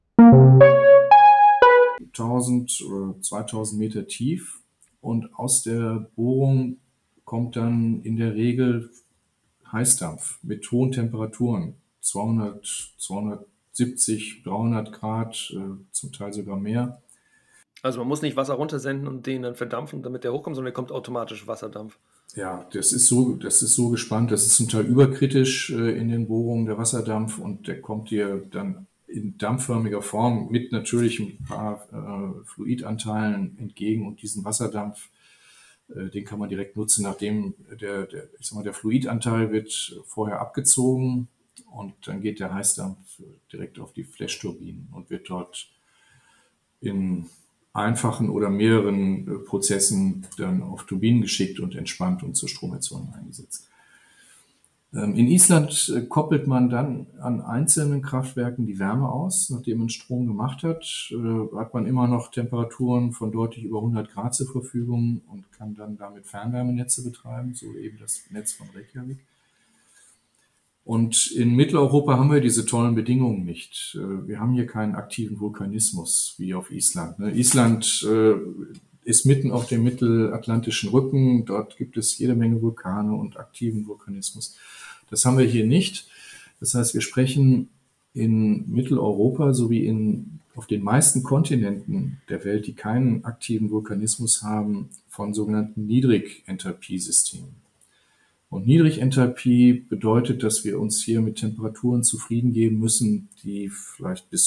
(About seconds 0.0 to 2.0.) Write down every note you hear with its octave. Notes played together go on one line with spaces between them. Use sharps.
A#3
C3
C#5
G#5
B4